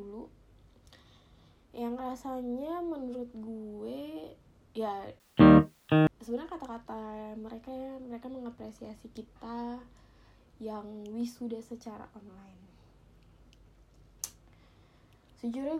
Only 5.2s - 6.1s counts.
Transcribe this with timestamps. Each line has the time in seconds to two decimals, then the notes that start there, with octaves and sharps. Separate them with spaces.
5.39 D#2 D#3 G3
5.92 D#3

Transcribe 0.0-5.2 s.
dulu. Yang rasanya menurut gue ya